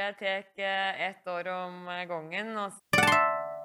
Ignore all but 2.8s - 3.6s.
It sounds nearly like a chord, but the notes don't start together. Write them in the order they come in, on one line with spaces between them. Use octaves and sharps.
D5 F#5 A5 C6 E5